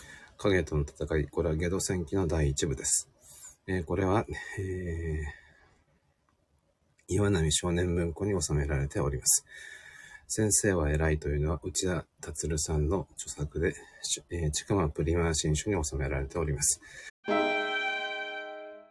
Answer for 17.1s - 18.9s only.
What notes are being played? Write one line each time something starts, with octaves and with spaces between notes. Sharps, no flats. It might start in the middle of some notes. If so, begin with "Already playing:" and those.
G#3 D#4 E5 G5